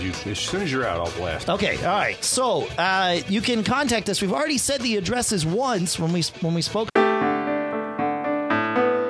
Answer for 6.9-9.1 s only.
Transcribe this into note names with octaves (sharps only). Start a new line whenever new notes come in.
A3 G4
D3
D4
A3
D3
D4
A2
B3